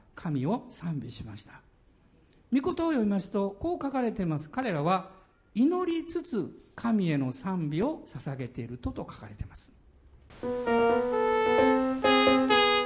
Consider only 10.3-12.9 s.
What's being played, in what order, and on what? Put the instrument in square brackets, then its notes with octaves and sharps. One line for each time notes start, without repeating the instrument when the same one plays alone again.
[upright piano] B3
[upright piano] A#3 [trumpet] A#4
[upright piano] A#3
B3
[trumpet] A4
[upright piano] B3
C4
[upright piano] C4 [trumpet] G#4
[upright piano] C4
[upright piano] B3 [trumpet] G#4